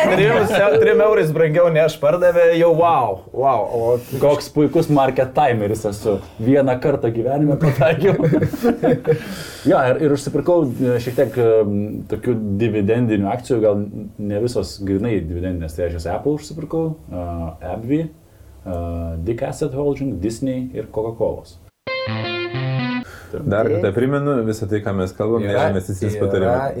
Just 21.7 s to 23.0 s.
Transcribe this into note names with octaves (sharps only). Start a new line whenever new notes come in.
C5
A2
F4
C3
B3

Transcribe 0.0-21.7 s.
3, 3 eurais brangiau nei aš pardavė, jau wow, wow. O Koks puikus market timeris esu. Vieną kartą gyvenime pataikiau. jo, ir, ir užsipirkau e, šiek tiek em, tokių dividendinių akcijų, gal ne visos grinai dividendinės, tai aš jas Apple užsipirkau, uh, AbbVie, uh, Dick Asset Holding, Disney ir Coca-Cola.